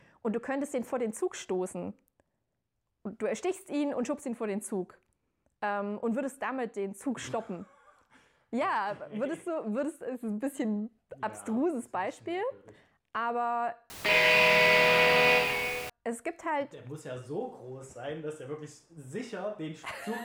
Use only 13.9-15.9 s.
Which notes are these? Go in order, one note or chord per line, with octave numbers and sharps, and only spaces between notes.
G#3 B3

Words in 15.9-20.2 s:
es gibt halt Der muss ja so groß sein, dass er wirklich sicher den Zug